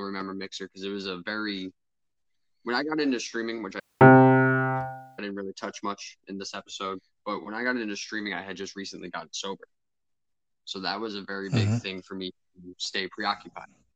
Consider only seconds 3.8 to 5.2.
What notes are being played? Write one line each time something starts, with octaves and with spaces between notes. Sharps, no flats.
C3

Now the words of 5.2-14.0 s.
didn't really touch much in this episode, but when I got into streaming, I had just recently gotten sober. So that was a very big Mhm. thing for me to stay preoccupied,